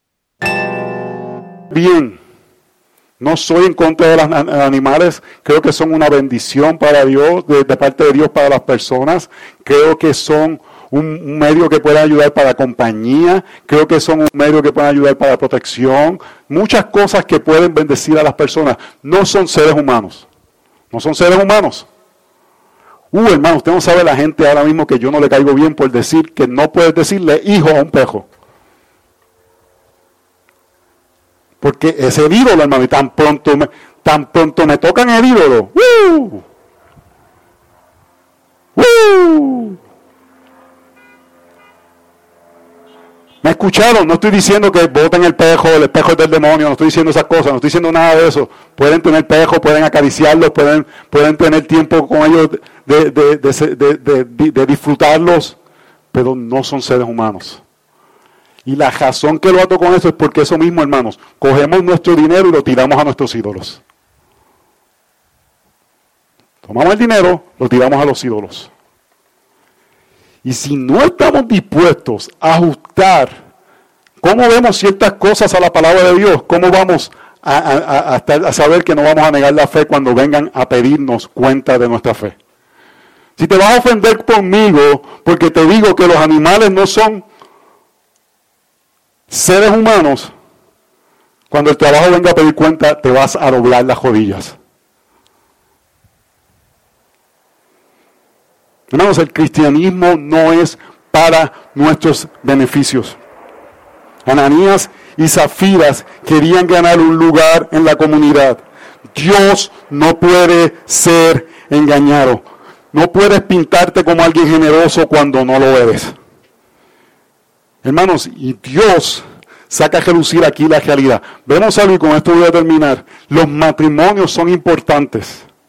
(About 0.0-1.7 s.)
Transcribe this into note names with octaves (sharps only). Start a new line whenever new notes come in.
B2 F3 G3 G#3 A6 E7